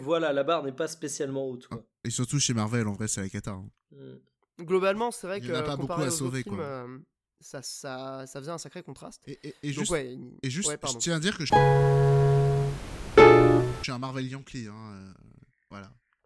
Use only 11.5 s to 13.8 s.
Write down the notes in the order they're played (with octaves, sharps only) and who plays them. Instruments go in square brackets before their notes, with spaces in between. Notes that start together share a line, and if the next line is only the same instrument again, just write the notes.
[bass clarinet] C#3 [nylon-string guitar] B4 G#5
[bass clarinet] B2 [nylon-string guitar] D4 F4 G#4 [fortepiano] A4